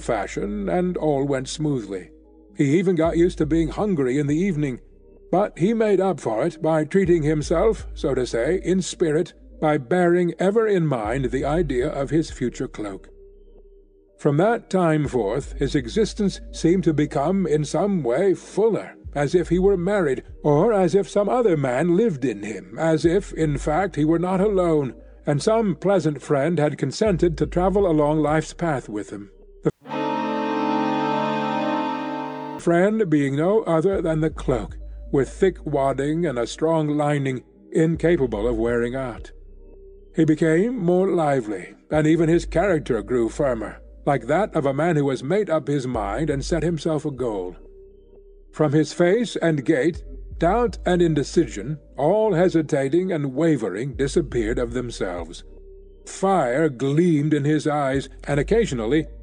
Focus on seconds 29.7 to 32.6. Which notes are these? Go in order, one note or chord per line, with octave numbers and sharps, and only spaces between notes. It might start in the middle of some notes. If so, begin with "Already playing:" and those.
D3 A3 C4 D4 D#4